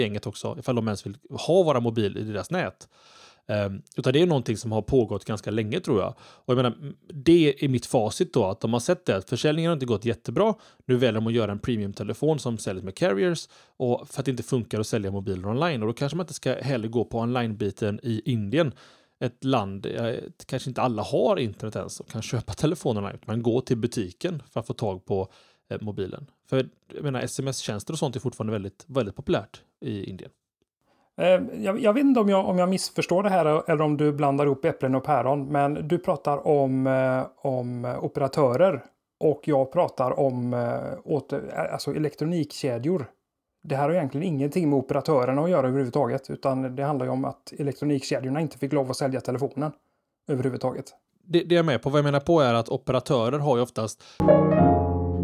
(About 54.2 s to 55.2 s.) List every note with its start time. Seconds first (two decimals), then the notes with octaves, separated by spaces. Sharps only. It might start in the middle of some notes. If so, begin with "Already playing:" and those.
Already playing: F#2 D#3
54.28 C#5
54.51 D#5
54.58 F2 C#3 F3 F5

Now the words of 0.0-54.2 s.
gänget också, ifall de ens vill ha våra mobil i deras nät. Um, utan det är någonting som har pågått ganska länge tror jag. Och jag menar, det är mitt facit då, att de har sett det, att försäljningen har inte gått jättebra. Nu väljer de att göra en premiumtelefon som säljs med carriers och för att det inte funkar att sälja mobiler online. Och då kanske man inte ska heller gå på online-biten i Indien. Ett land, eh, kanske inte alla har internet ens och kan köpa telefonerna ut. Man går till butiken för att få tag på eh, mobilen. För jag menar, sms-tjänster och sånt är fortfarande väldigt, väldigt populärt i Indien. Eh, jag, jag, vet inte om jag, om jag missförstår det här eller om du blandar ihop äpplen och päron. Men du pratar om, eh, om operatörer. Och jag pratar om eh, åter, alltså elektronikkedjor. Det här har egentligen ingenting med operatörerna att göra överhuvudtaget. Utan det handlar ju om att elektronikkedjorna inte fick lov att sälja telefonen överhuvudtaget. Det, det jag är med på, vad jag menar på är att operatörer har ju oftast